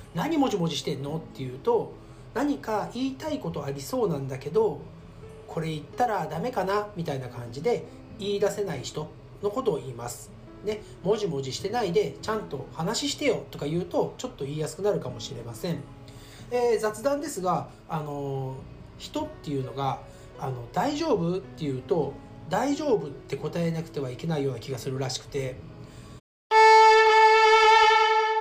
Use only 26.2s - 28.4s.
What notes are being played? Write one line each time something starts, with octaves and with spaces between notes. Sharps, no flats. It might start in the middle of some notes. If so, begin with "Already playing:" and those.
A4
A4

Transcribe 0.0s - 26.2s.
何文字文字してんの？っていうと何か言いたいことありそうなんだけどこれ言ったらダメかな？みたいな感じで言い出せない人のことを言います。ね、もじもじしてないでちゃんと話してよとか言うとちょっと言いやすくなるかもしれません。えー、雑談ですが、あのー、人っていうのがあの大丈夫っていうと大丈夫って答えなくてはいけないような気がするらしくて